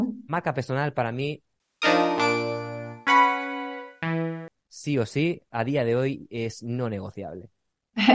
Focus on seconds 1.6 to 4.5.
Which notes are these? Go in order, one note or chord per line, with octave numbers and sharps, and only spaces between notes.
F3 D4 D#4 A#4 D#6
A#2 D4 D7
C#4 B4 F#5 B5
E3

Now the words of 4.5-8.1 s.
sí o sí, a día de hoy es no negociable.